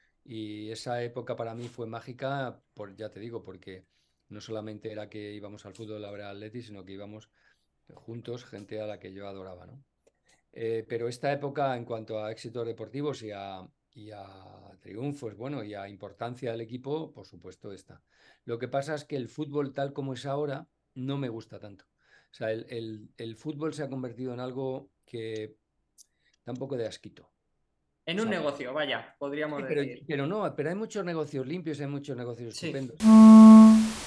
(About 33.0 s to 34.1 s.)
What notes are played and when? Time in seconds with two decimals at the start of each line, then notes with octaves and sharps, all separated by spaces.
33.01 A3